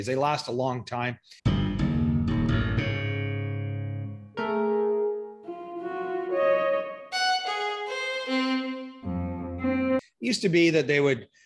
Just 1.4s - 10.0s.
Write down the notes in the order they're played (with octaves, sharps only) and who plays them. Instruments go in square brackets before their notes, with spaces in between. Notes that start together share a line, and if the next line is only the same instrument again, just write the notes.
[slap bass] G1 G2 F3
F#1 D#2
D#1 D#2
A1 F#2
G#2 C#3
[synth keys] A3 A#4 [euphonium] G#4
[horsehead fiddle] F4
F4 F#4
C#5 D#5
[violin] F#5
G#4
C5
C4
[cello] F2
C4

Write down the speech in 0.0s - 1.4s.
They last a long time.